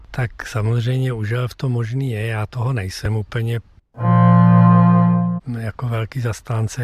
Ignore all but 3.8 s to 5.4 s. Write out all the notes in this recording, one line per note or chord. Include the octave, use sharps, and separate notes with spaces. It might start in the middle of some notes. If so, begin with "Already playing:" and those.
A#2 F3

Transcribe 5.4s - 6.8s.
jako velký zastánce.